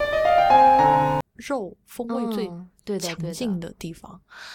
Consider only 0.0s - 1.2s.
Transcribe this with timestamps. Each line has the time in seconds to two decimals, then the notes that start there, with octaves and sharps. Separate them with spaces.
0.00 D5
0.13 D#5
0.25 F5
0.38 G5
0.50 C4 G#5
0.79 D3 A#5